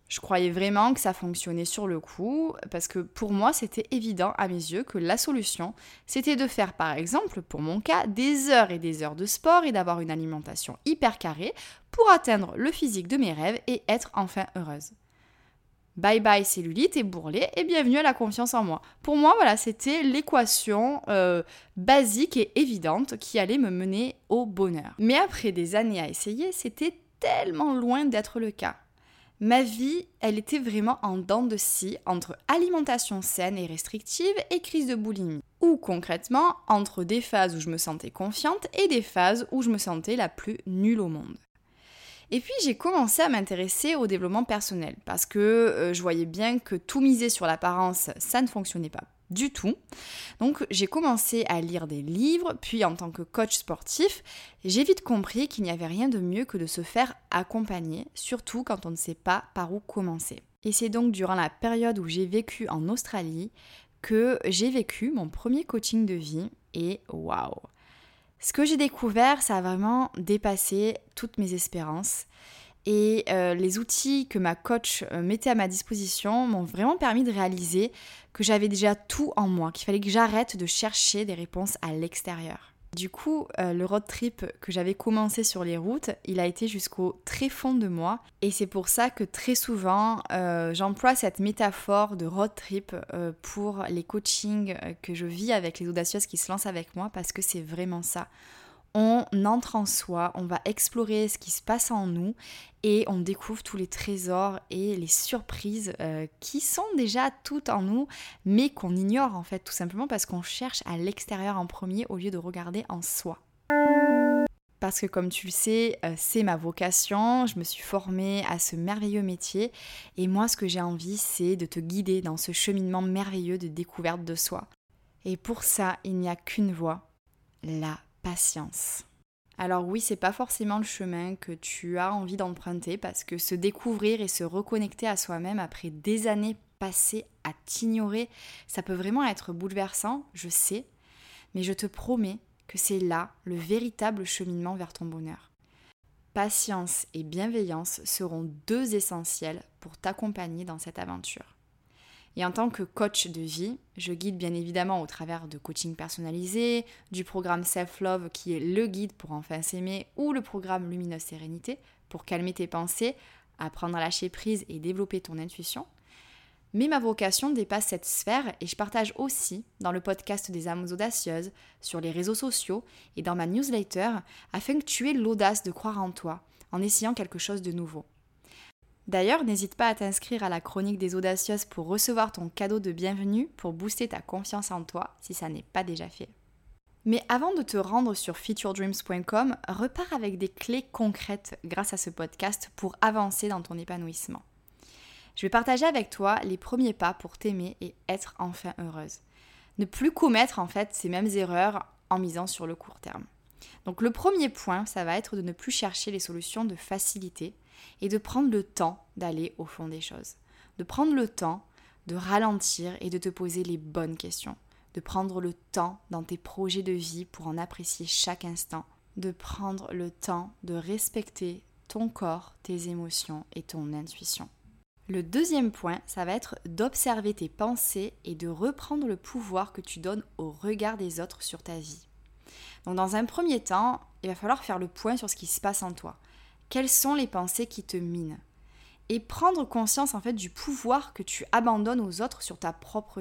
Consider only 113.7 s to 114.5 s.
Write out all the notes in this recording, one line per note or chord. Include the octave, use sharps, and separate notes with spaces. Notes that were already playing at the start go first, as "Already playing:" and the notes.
Already playing: D4
C#4
B3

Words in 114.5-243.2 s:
Parce que comme tu le sais, euh, c'est ma vocation, je me suis formée à ce merveilleux métier et moi ce que j'ai envie c'est de te guider dans ce cheminement merveilleux de découverte de soi. Et pour ça, il n'y a qu'une voie, la patience. Alors oui, c'est pas forcément le chemin que tu as envie d'emprunter parce que se découvrir et se reconnecter à soi-même après des années passées à t'ignorer, ça peut vraiment être bouleversant, je sais, mais je te promets que c'est là le véritable cheminement vers ton bonheur. Patience et bienveillance seront deux essentiels pour t'accompagner dans cette aventure. Et en tant que coach de vie, je guide bien évidemment au travers de coaching personnalisé, du programme Self Love qui est le guide pour enfin s'aimer ou le programme Lumineuse Sérénité pour calmer tes pensées, apprendre à lâcher prise et développer ton intuition. Mais ma vocation dépasse cette sphère et je partage aussi dans le podcast des âmes audacieuses, sur les réseaux sociaux et dans ma newsletter afin que tu aies l'audace de croire en toi en essayant quelque chose de nouveau. D'ailleurs, n'hésite pas à t'inscrire à la chronique des audacieuses pour recevoir ton cadeau de bienvenue pour booster ta confiance en toi si ça n'est pas déjà fait. Mais avant de te rendre sur featuredreams.com, repars avec des clés concrètes grâce à ce podcast pour avancer dans ton épanouissement. Je vais partager avec toi les premiers pas pour t'aimer et être enfin heureuse. Ne plus commettre en fait ces mêmes erreurs en misant sur le court terme. Donc le premier point, ça va être de ne plus chercher les solutions de facilité, et de prendre le temps d'aller au fond des choses. De prendre le temps de ralentir et de te poser les bonnes questions. De prendre le temps dans tes projets de vie pour en apprécier chaque instant. De prendre le temps de respecter ton corps, tes émotions et ton intuition. Le deuxième point, ça va être d'observer tes pensées et de reprendre le pouvoir que tu donnes au regard des autres sur ta vie. Donc dans un premier temps, il va falloir faire le point sur ce qui se passe en toi quelles sont les pensées qui te minent et prendre conscience en fait du pouvoir que tu abandonnes aux autres sur ta propre